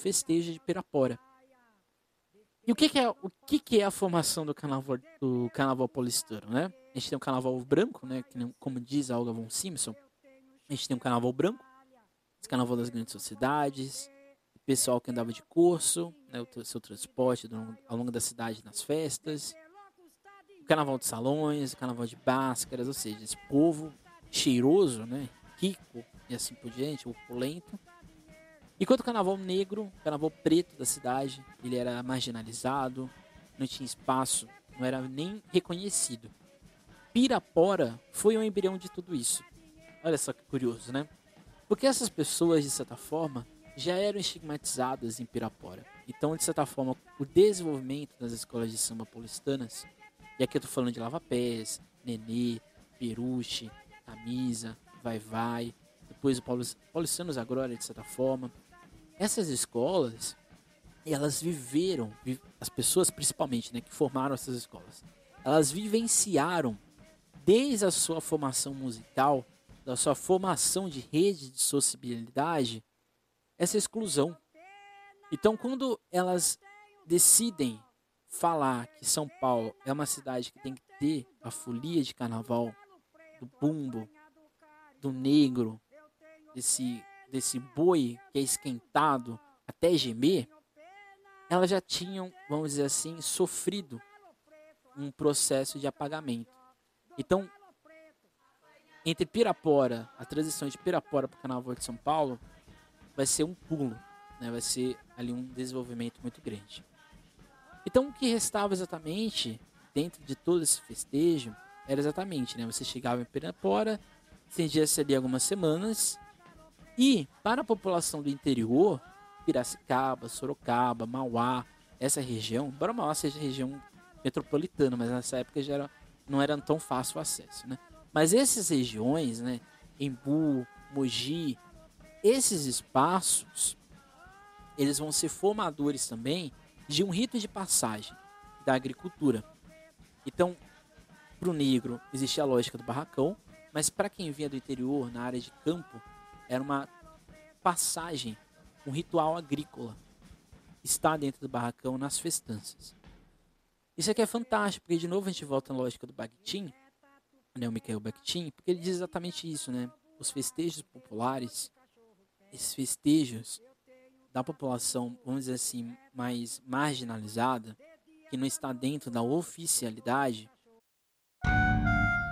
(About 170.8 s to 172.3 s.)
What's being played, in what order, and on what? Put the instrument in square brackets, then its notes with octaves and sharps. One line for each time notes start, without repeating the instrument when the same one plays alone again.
[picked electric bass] D1 G#1 D2 [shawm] F#5
[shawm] F5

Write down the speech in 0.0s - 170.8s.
festejo de Pirapora. E o que, que é o que, que é a formação do carnaval do carnaval paulistano, né? A gente tem um carnaval branco, né? Que como diz a Olga von Simpson, a gente tem um carnaval branco, esse carnaval das grandes sociedades, pessoal que andava de curso, né, o seu transporte ao longo da cidade nas festas, o carnaval de salões, o carnaval de máscaras, ou seja, esse povo cheiroso, né, rico e assim por diante, opulento. Enquanto o carnaval negro, o carnaval preto da cidade, ele era marginalizado, não tinha espaço, não era nem reconhecido. Pirapora foi o embrião de tudo isso. Olha só que curioso, né? Porque essas pessoas, de certa forma, já eram estigmatizadas em Pirapora. Então, de certa forma, o desenvolvimento das escolas de samba paulistanas, e aqui eu tô falando de Lava Pés, Nenê, Peruche, Camisa, Vai Vai, depois o Paulistanos Agora, de certa forma. Essas escolas, elas viveram, as pessoas principalmente, né, que formaram essas escolas, elas vivenciaram desde a sua formação musical, da sua formação de rede de sociabilidade, essa exclusão. Então, quando elas decidem falar que São Paulo é uma cidade que tem que ter a folia de carnaval, do bumbo, do negro, desse, desse boi que é esquentado até gemer, elas já tinham, vamos dizer assim, sofrido um processo de apagamento. Então, entre Pirapora, a transição de Pirapora para o Carnaval de São Paulo, vai ser um pulo, né? vai ser ali um desenvolvimento muito grande. Então, o que restava exatamente dentro de todo esse festejo era exatamente, né? Você chegava em Pirapora, estendia-se ali algumas semanas, e para a população do interior, Piracicaba, Sorocaba, Mauá, essa região, embora Mauá seja região metropolitana, mas nessa época já era, não era tão fácil o acesso, né? Mas essas regiões, né, Embu, Mogi, esses espaços, eles vão ser formadores também de um rito de passagem da agricultura. Então, para o negro existia a lógica do barracão, mas para quem vinha do interior, na área de campo, era uma passagem um ritual agrícola está dentro do barracão nas festanças. Isso aqui é fantástico, porque de novo a gente volta na lógica do Bakhtin, né, o Mikhail Bakhtin, porque ele diz exatamente isso, né? Os festejos populares, esses festejos da população, vamos dizer assim, mais marginalizada, que não está dentro da oficialidade,